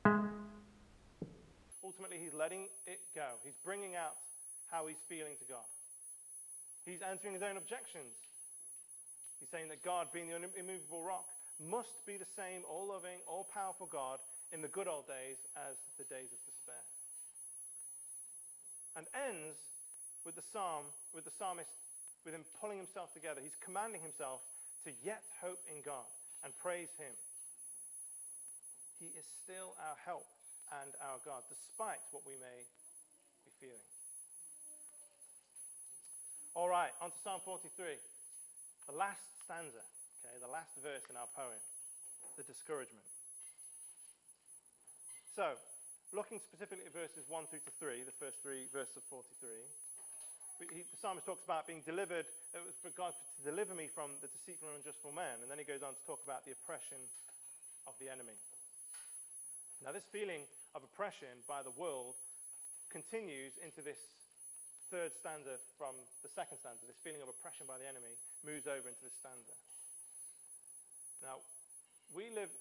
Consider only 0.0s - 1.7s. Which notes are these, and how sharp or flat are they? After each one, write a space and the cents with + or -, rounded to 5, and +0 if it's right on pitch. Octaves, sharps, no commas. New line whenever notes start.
G#3 +0 E5 +0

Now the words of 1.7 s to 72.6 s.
ultimately, he's letting it go. He's bringing out how he's feeling to God. He's answering his own objections. He's saying that God, being the immovable rock, must be the same all loving, all powerful God in the good old days as the days of despair. And ends with the psalm, with the psalmist, with him pulling himself together. He's commanding himself to yet hope in God and praise him. He is still our help and our God, despite what we may be feeling. All right, on to Psalm 43, the last stanza. Okay, the last verse in our poem, the discouragement. So, looking specifically at verses 1 through to 3, the first three verses of 43, he, the psalmist talks about being delivered, it was for God to deliver me from the deceitful and unjustful man. And then he goes on to talk about the oppression of the enemy. Now, this feeling of oppression by the world continues into this third stanza from the second stanza. This feeling of oppression by the enemy moves over into this stanza. Now, we live